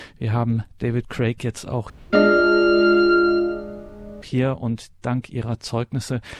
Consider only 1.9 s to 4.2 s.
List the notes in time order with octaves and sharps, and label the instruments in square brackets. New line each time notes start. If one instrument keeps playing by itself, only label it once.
[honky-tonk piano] G#3 D4 D#5 [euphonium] F4 [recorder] F6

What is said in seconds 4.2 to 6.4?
hier und dank Ihrer Zeugnisse